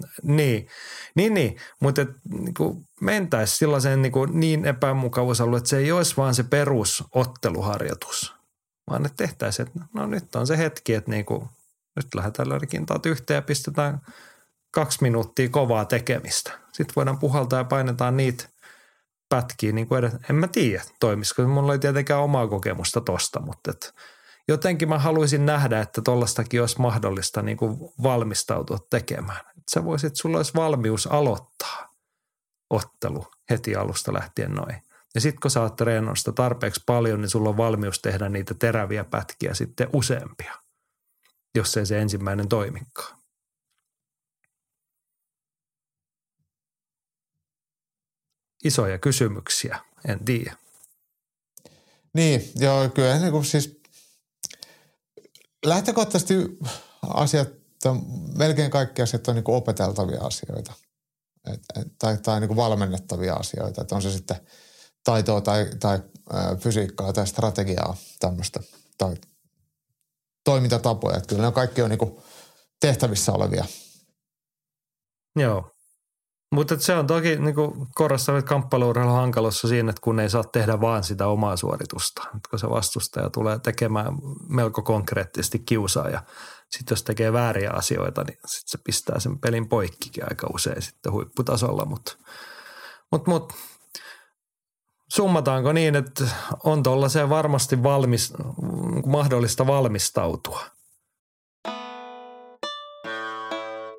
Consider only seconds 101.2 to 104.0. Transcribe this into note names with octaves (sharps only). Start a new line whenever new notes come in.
A3 B3
D5
A2
E4 C#5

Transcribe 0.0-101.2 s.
niin, niin, niin, mutta et, niinku, mentäisiin sellaiseen niinku, niin epämukavuusalueeseen, että se ei olisi vaan se perusotteluharjoitus vaan että tehtäisiin, että no nyt on se hetki, että niin kuin, nyt lähdetään taat yhteen ja pistetään kaksi minuuttia kovaa tekemistä. Sitten voidaan puhaltaa ja painetaan niitä pätkiä niin kuin edes. En mä tiedä, toimisiko. Mulla ei tietenkään omaa kokemusta tosta, mutta et jotenkin mä haluaisin nähdä, että tollastakin olisi mahdollista niin kuin valmistautua tekemään. Että sä voisit, sulla olisi valmius aloittaa ottelu heti alusta lähtien noin. Ja sitten kun sä oot treenannut sitä tarpeeksi paljon, niin sulla on valmius tehdä niitä teräviä pätkiä sitten useampia, jos ei se ensimmäinen toimikaan. Isoja kysymyksiä, en tiedä. Niin, joo, kyllä niin kuin siis lähtökohtaisesti asiat, melkein kaikki asiat on niin kuin opeteltavia asioita et, et, tai, tai niin kuin valmennettavia asioita. Että on se sitten– taitoa tai, tai fysiikkaa tai strategiaa tämmöistä tai toimintatapoja. Että kyllä ne kaikki on niinku tehtävissä olevia. Joo. Mutta se on toki niin korostaa kamppailuurheilu hankalussa siinä, että kun ei saa tehdä vaan sitä omaa suoritusta. Että kun se vastustaja tulee tekemään melko konkreettisesti kiusaa ja sitten jos tekee vääriä asioita, niin sitten se pistää sen pelin poikkikin aika usein sitten huipputasolla. Mutta mut, mut, summataanko niin, että on tuollaiseen varmasti valmis, mahdollista valmistautua?